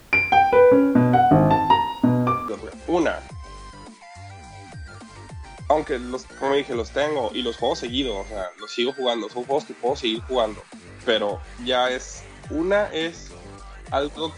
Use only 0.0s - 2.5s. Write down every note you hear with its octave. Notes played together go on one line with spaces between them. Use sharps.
D7
G5
B4
C#4
B2
F#5
G#1
A5
A#5
B2
D6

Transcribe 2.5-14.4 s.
doy. Una. Aunque los, como dije, los tengo y los juego seguido, o sea, los sigo jugando. Son juegos que puedo seguir jugando. Pero ya es. Una es algo